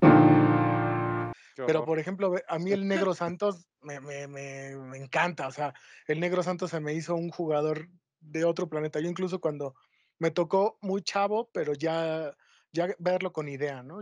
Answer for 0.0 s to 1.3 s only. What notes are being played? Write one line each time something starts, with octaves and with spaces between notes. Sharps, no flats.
A#2 D3 D#3 F3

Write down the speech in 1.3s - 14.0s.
Pero, por ejemplo, a mí el Negro Santos me, me, me, me, encanta. O sea, el Negro Santos se me hizo un jugador de otro planeta. Yo incluso cuando me tocó muy chavo, pero ya ya verlo con idea, ¿no?